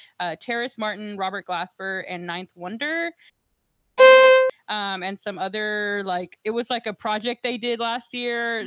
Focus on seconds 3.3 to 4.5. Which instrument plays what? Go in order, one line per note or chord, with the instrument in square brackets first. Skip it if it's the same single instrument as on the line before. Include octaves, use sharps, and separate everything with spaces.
[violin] C5